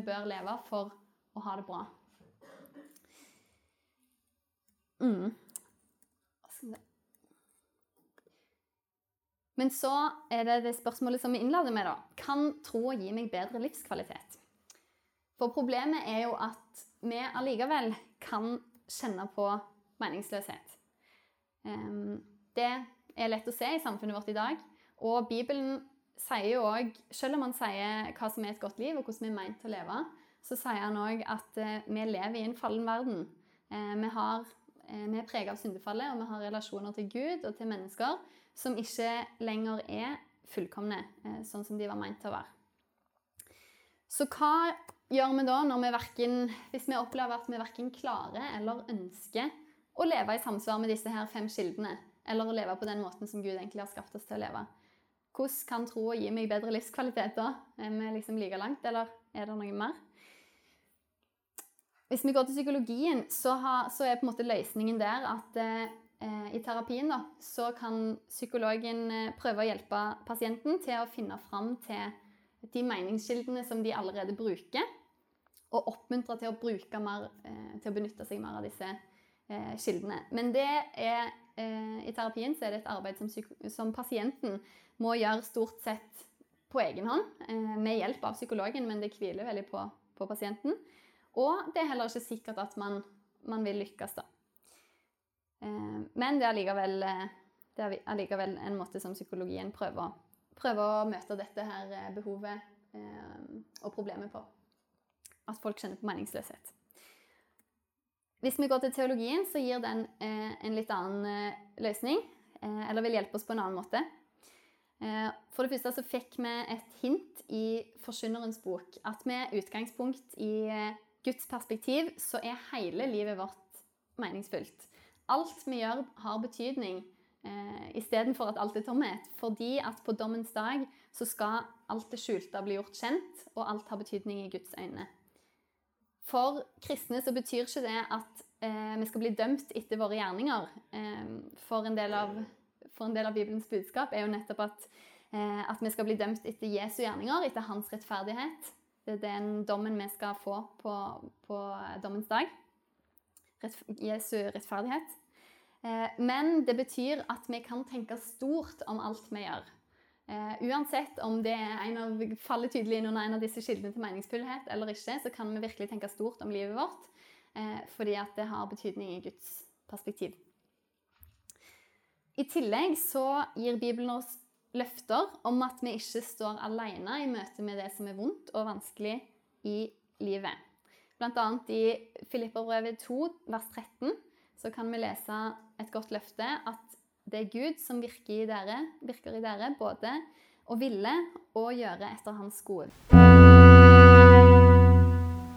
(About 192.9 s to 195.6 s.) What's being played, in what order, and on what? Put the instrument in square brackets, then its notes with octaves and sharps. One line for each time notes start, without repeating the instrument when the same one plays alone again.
[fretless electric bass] F2 [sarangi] B3